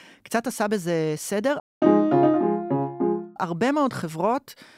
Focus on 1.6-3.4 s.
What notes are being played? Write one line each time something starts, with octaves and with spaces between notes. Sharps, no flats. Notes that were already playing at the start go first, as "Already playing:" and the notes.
F3 G#3 D#4
C#3 F4
D#4
F4
F3 G#3
C#3
F3 G#3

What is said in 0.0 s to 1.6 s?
קצת עשה בזה סדר.